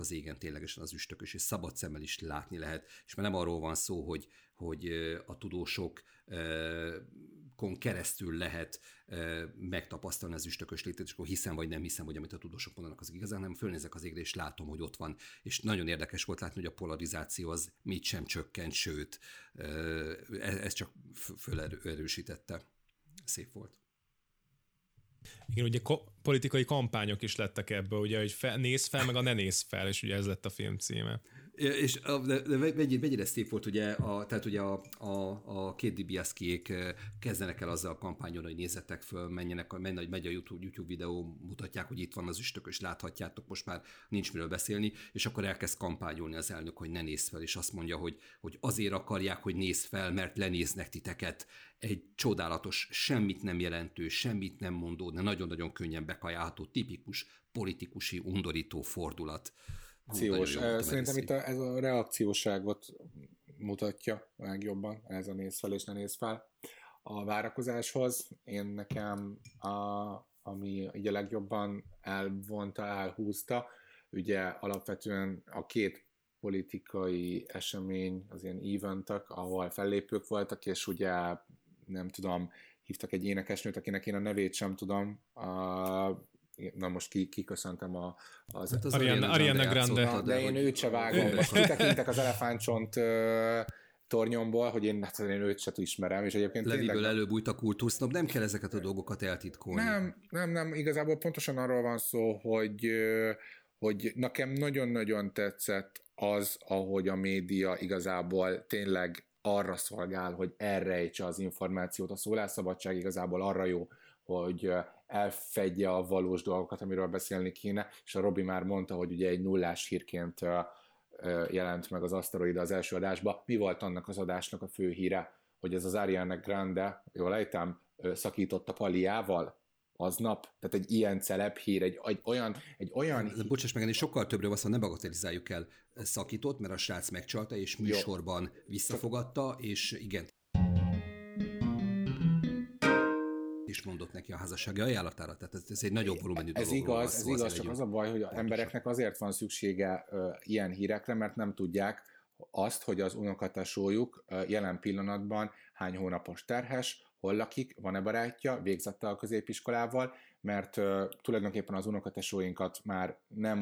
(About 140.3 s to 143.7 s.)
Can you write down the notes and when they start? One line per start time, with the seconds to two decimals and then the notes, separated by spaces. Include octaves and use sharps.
140.54 F2
140.75 F2
140.92 G#3
141.40 G#3
141.61 A#2
141.78 G3
142.06 C3
142.21 E3
142.43 B3
142.82 D#4 A#4 C5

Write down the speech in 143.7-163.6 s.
is mondott neki a házassági ajánlatára. Tehát ez, ez egy nagyobb volumenű ez. Igaz, ez igaz, csak az a baj, hogy az embereknek azért van szüksége uh, ilyen hírekre, mert nem tudják azt, hogy az unokatesójuk jelen pillanatban hány hónapos terhes, hol lakik, van-e barátja, végzette a középiskolával, mert tulajdonképpen az unokatesóinkat már nem